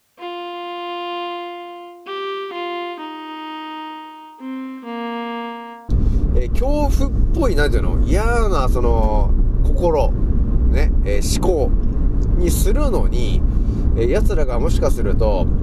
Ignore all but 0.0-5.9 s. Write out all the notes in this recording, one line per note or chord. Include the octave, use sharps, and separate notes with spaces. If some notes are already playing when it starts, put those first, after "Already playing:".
F4
G4
F4
D#4
C4
A#3